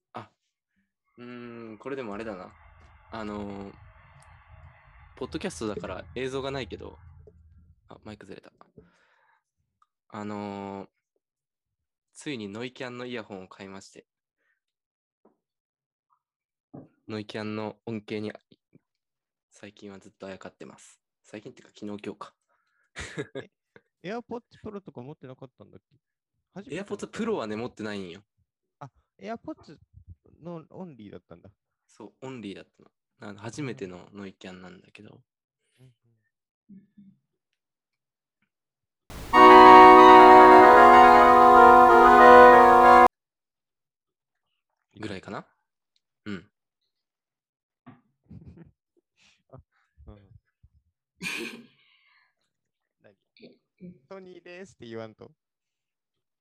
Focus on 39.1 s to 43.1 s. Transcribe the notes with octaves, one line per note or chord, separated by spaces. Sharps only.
B3 D#4 F#4 A#5 C#6
G#5 B5
A#5 C#6
B5 D#6
F#5 A#5
F5 G#5
D#5 F#5
C#5 F5
C#5 F5
B3 F4 G#4 B4 D#5
C#5 F5
F#5 A#5
F5 G#5
D#5 F#5
G#4
G#4
A#4
B3 F4 G#4 A#4
G#4 B4
B4 D#5
A#4 C#5
C#5 F5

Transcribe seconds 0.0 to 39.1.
あ、うん、これでもあれだな。あの、ポッドキャストだから映像がないけど、あ、マイクずれた。あの、ついにノイキャンのイヤホンを買いまして、ノイキャンの恩恵に最近はずっとあやかってます。最近っていうか昨日今日か。AirPods Pro とか持ってなかったんだっけ？初めて AirPods Pro はね、持ってないんよ。AirPods のオンリーだったんだ。そう、オンリーだったの。あの初めてのノイキャンなんだけど、うんうん